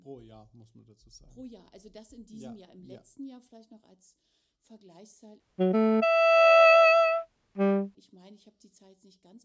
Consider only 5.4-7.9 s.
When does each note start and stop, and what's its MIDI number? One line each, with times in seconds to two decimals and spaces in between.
5.59 5.70 54
5.73 6.01 57
6.02 7.18 76
7.58 7.82 55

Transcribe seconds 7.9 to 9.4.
Ich meine, ich habe die Zahl jetzt nicht ganz